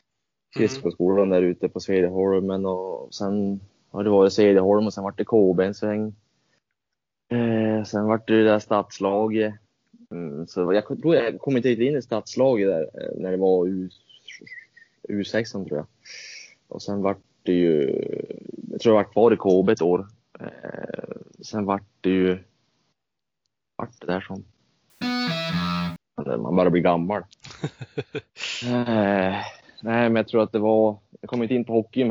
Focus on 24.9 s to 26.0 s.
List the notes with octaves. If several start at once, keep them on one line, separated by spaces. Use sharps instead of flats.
B3
E3 E5
F2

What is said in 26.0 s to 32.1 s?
man börjar bli gammal. Eh, nej, men jag tror att det var, jag kom inte in på hockeyn